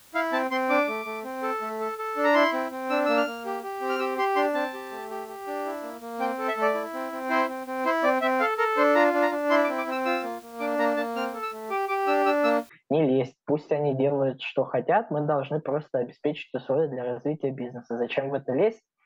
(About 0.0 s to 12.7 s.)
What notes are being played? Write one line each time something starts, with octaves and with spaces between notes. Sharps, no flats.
E4 F5
C4 A5
C4 C6
D4 D6
A3
A3
C4
A4
A3
A4
A4
D4
A#5
E4 C6
C4
C4
D4 E6
A#3 E6
F6
A#3
G4
G4
C4
F6
G4 E6
G4 C6
D4 C6
C4 A5
G4
A3
G4
G4
D4
E4
A#3
A#3
C4 G5
A4
E5
A3
D5
E4
C4
C4
E4 C5
C4
C4
E4 C5
C4 D5
C4 E5
A4 F5
A4 A#4
D4 C5
F4 A#5
D4
A#5
D4
E4 C6
D6
C4
D6
C4
E6
F4 E6
A#3
A#3
D4 D6
A#3 A#5
A#3 A5
C4 F6
A4
E6
A3
G4 D6
G4 D6
D4 E6
D4 E6
A#3 E6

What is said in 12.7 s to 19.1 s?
не лезть. Пусть они делают, что хотят, мы должны просто обеспечить условия для развития бизнеса. Зачем в это лезть?